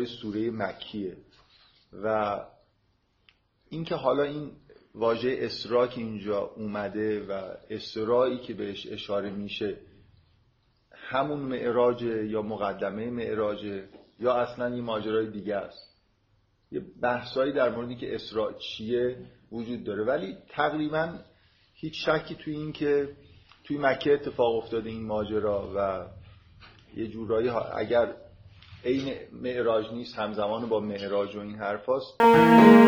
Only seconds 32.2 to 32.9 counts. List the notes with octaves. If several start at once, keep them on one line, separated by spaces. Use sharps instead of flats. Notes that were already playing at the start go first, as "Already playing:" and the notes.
Already playing: A#3
E3
G#3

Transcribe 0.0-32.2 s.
سوره مکیه. و اینکه حالا این واژه اسراء که اینجا اومده و اسرایی که بهش اشاره میشه همون معراج یا مقدمه معراج یا اصلا یه ماجرای دیگه است. یه بحثایی در موردی که اسراء چیه وجود داره. ولی تقریبا هیچ شکی توی این که توی مکه اتفاق افتاده این ماجرا و یه جورایی اگر عین معراج نیست همزمان با معراج و این حرفاست